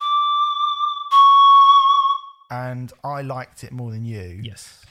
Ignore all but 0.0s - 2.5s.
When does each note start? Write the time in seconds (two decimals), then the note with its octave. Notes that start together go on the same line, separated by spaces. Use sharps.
0.01 D6
1.11 C#6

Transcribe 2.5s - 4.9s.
and I liked it more than you. Yes.